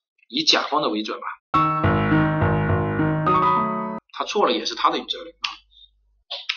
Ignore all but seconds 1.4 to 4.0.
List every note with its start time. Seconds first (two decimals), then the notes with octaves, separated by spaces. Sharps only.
1.54 D#3 C#6 E6
1.84 G#1
2.11 D#3
2.41 G#1
2.69 G#1
2.99 D#3
3.27 F#3 D#6
3.34 C#6
3.42 B5 D#6
3.56 A3